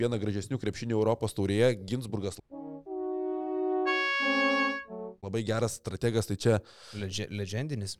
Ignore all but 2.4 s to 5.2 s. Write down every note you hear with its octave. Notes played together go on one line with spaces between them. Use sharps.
D#3 C#4
D#4 F#4
C#5
A3 C4 C#4
F#3 A3